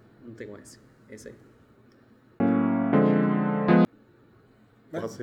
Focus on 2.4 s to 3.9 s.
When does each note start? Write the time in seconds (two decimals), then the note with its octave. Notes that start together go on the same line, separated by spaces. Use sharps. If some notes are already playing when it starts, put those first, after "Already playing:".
Already playing: A2 F#3 A#3 C#4
2.93 D3 F3 G#3 C4
3.68 F3 G#3 B3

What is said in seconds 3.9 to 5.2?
Posso?